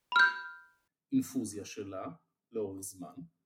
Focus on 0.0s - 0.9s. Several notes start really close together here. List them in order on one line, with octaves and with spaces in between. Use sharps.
B5 F6 G6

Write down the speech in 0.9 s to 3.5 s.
אינפוזיה שלה לאורך זמן.